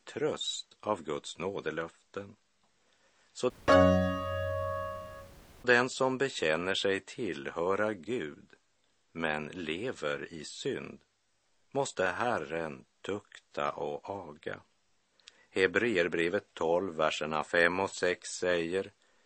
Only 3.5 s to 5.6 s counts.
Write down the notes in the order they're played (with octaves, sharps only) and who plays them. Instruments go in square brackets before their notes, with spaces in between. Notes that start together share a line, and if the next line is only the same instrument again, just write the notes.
[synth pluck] F#2 C#4 F#5 [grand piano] C#5 D#5